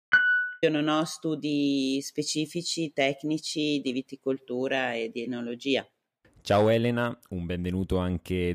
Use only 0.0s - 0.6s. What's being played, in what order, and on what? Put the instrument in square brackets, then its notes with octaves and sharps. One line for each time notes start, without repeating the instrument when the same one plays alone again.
[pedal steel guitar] F#6